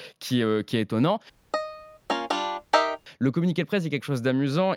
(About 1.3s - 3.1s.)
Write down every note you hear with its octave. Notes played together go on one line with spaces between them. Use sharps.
D#5
A#3 C#4 F4
G3 D4 F4
D#4 G4 A#4 D#5 E5